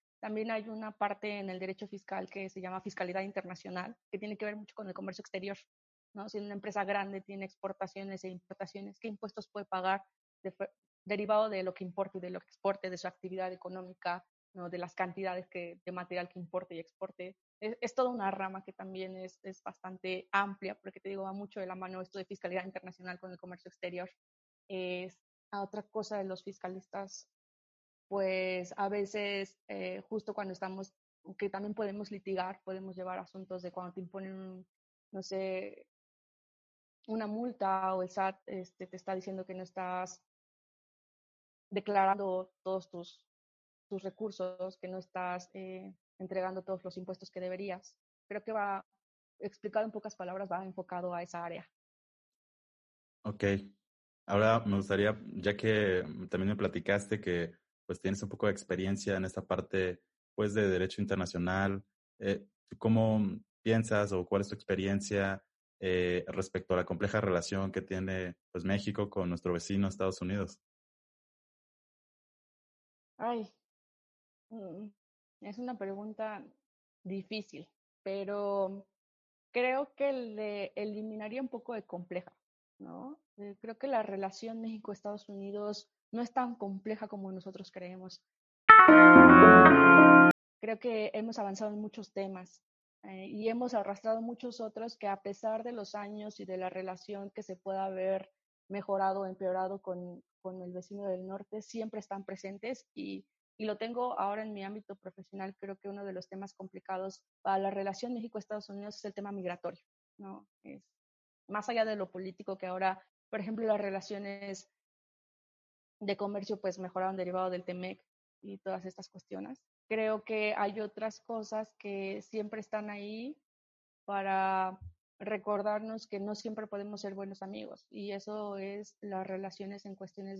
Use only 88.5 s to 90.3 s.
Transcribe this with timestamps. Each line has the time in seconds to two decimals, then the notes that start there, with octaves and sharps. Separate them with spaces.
88.70 A4
88.79 F#4
88.88 F3 D#4 F4
89.15 F2
89.29 F#3 F#4
89.42 A3
89.66 D#4
89.70 C#3 F3 F4
89.98 D#4